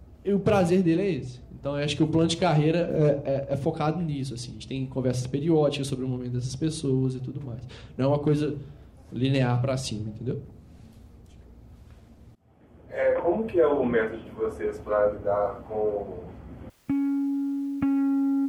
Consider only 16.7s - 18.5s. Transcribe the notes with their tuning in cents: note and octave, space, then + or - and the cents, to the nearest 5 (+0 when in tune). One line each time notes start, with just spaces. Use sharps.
C#4 +10
C#4 -10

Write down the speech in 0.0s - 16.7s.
e, o prazer dele é esse. Então, eu acho que o plano de carreira é, é, é, focado nisso. Assim. A gente tem conversas periódicas sobre o momento dessas pessoas e tudo mais. Não é uma coisa linear para cima, entendeu? É, como que é o método de vocês para lidar com,